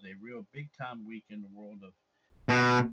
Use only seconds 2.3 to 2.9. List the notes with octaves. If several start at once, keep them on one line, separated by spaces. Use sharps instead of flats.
B2